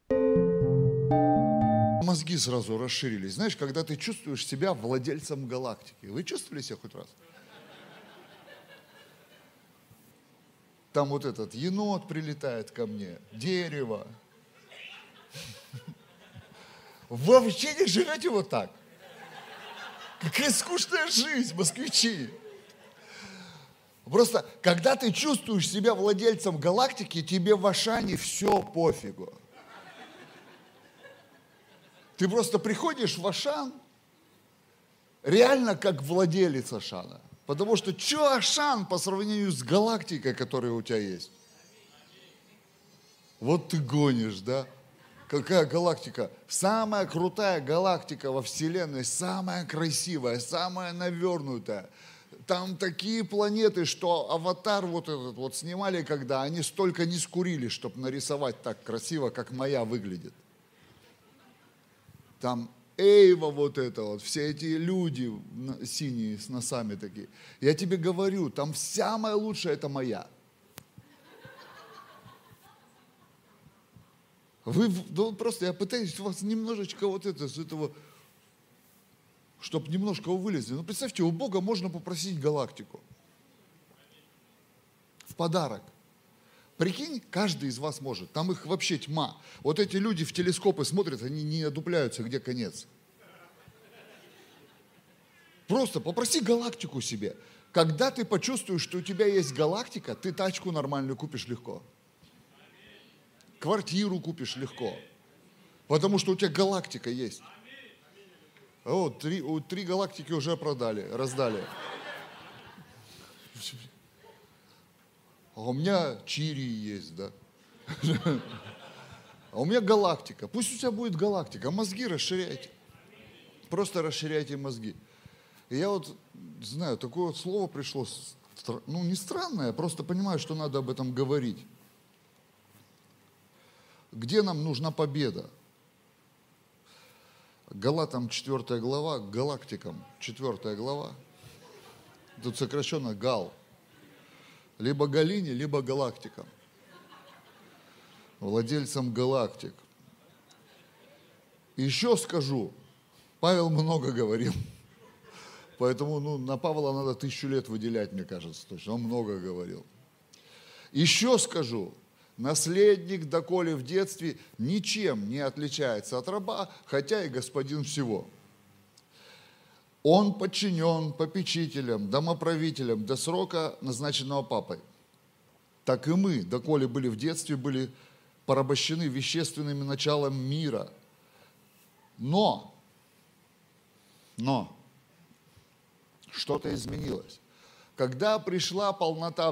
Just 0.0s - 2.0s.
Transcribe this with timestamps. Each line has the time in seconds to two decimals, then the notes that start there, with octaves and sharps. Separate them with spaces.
0.11 C4 A4 C5
0.36 F3
0.61 C3
0.85 C3
1.10 D4 D#5 G5
1.36 A3
1.61 A2 D#5 G5